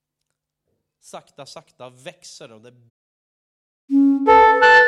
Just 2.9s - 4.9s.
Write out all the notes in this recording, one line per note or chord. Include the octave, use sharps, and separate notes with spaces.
C#4
A4 B4
B4 A5 F#6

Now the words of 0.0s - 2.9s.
sakta, sakta växer. Och det,